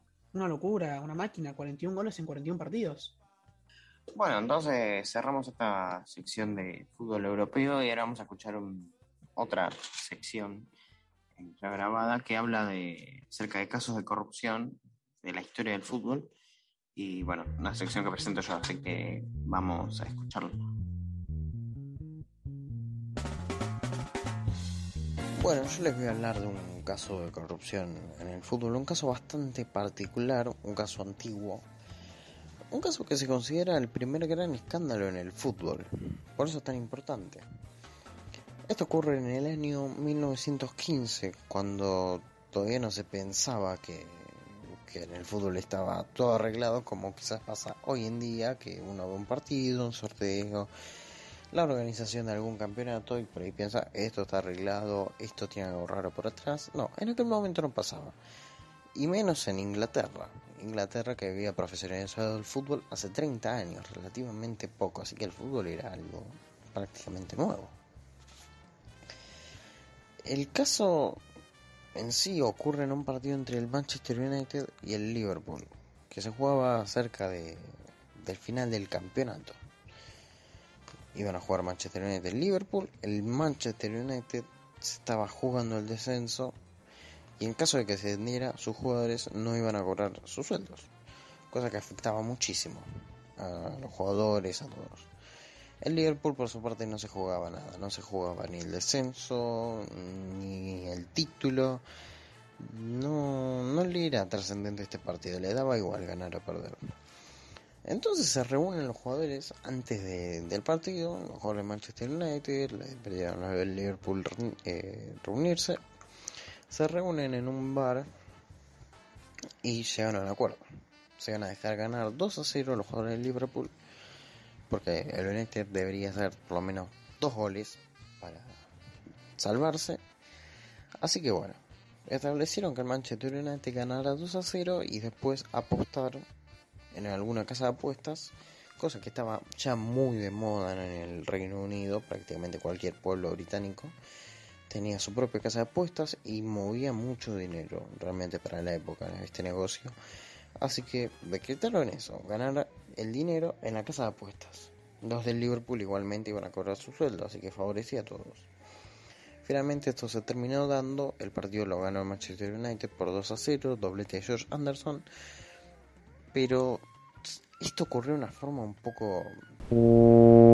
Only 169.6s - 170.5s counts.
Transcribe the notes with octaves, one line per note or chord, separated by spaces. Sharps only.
A#2